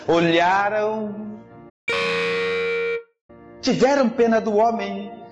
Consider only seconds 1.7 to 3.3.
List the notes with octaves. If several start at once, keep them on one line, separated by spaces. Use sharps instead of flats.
A#4 C#5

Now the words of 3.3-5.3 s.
tiveram pena do homem,